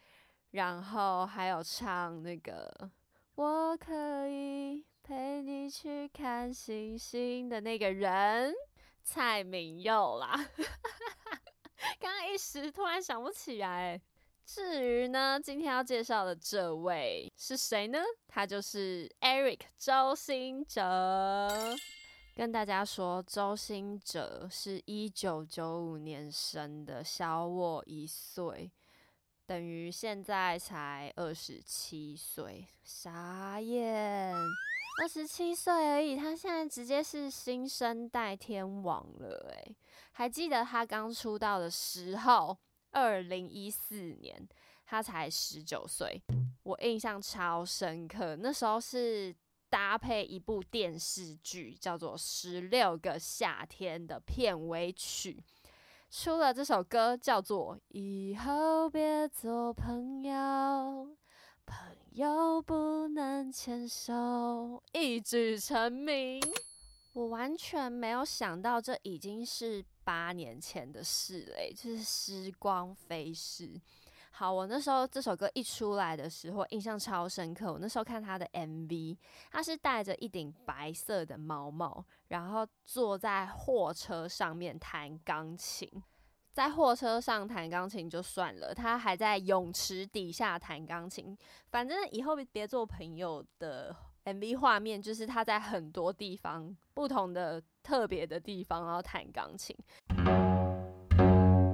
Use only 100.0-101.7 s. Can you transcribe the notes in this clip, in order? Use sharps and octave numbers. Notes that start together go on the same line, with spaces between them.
F#2
F2
F#2
F2
F#2